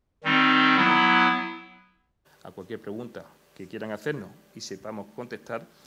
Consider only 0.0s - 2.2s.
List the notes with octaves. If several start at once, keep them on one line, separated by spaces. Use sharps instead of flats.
D#3 G3 C4 D#4
F#3 B3 E4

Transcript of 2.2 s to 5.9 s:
a cualquier pregunta que quieran hacernos y sepamos contestar,